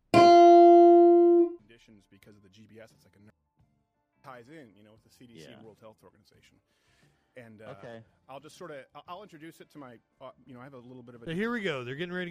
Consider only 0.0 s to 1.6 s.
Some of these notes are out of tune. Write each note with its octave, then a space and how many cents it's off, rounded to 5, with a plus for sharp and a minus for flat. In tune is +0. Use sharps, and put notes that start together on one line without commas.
F4 -20